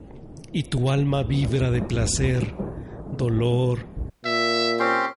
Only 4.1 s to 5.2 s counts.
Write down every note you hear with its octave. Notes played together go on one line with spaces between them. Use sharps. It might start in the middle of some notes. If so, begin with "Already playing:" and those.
A#2 E5
C4 C#4 G4 C6